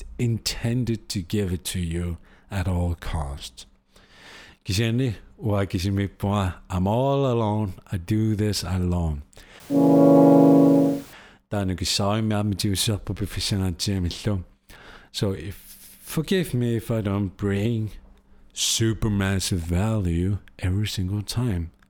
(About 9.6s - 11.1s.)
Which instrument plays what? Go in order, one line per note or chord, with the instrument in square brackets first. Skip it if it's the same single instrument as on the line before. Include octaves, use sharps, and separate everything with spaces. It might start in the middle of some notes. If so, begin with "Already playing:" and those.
[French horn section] A#2 C#3 E3 C#4